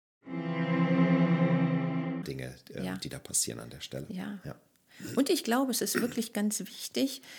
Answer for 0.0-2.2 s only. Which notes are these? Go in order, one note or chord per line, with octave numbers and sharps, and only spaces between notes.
C#3 E3 F3 C4